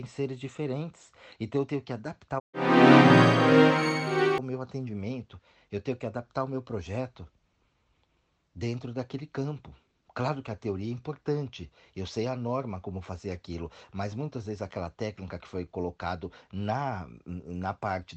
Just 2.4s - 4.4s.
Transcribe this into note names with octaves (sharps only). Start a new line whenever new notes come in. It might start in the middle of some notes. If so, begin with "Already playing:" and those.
C#3 F3 B3 C4 D#4 G4
A#2 D#3 E3 C#5 D#5 G6
D#3 C4 A#4
C#7
F#4 G4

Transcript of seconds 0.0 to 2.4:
seres diferentes. Então eu tenho que adaptar